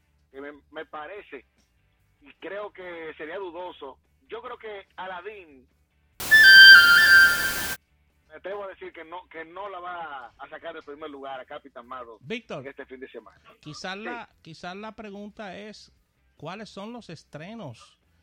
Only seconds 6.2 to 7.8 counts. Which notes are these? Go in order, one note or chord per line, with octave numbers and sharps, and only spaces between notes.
A6
G6
F6
A6
G6